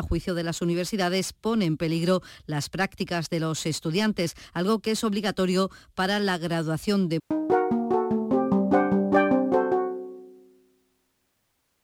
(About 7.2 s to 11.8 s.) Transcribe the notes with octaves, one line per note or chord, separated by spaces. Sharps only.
D#4
F#4 A#4 F#5
A#3
F#4 A4
A3
C4 G4
G3
D4 G4 C5 F#5
G3
D4 G4 D5 G5
C4
F#4 A4 C5
F#4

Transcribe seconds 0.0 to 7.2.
juicio de las universidades, pone en peligro las prácticas de los estudiantes, algo que es obligatorio para la graduación de